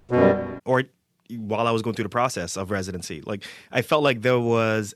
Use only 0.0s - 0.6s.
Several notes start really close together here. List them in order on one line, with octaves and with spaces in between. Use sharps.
B2 F#2 G3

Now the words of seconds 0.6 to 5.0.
Or while I was going through the process of residency, like I felt like there was